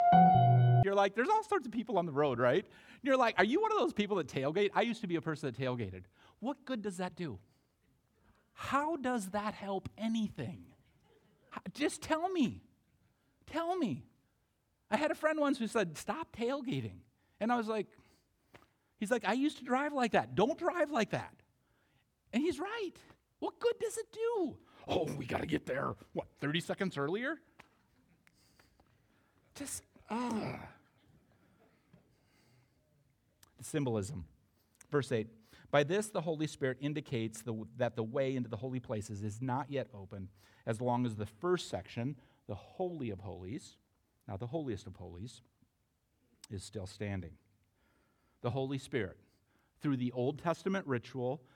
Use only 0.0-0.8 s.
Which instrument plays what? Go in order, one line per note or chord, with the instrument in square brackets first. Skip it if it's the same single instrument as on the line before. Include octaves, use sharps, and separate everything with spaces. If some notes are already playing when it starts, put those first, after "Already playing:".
Already playing: [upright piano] F5
[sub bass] F3 [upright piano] F#5
[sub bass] B2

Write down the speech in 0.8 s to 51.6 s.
You're like, there's all sorts of people on the road, right? And you're like, are you one of those people that tailgate? I used to be a person that tailgated. What good does that do? How does that help anything? Just tell me. Tell me. I had a friend once who said, stop tailgating. And I was like, he's like, I used to drive like that. Don't drive like that. And he's right. What good does it do? Oh, we got to get there, what, 30 seconds earlier? Just, ah. The symbolism. Verse 8 By this, the Holy Spirit indicates the, that the way into the holy places is not yet open, as long as the first section, the Holy of Holies, now the holiest of holies, is still standing. The Holy Spirit, through the Old Testament ritual,